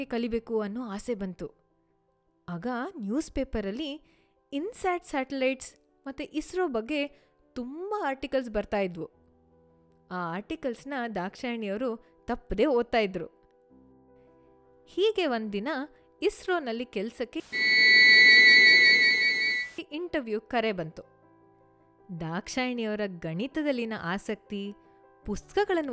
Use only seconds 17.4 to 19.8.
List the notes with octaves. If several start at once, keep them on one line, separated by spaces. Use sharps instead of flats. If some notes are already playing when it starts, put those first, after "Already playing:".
B6 C#7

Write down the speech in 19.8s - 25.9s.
ಇಂಟರ್ವ್ಯೂ ಕರೆ ಬಂತು. ದಾಕ್ಷಾಯಣಿಯವರ ಗಣಿತದಲ್ಲಿನ ಆಸಕ್ತಿ, ಪುಸ್ತಕಗಳನ್ನು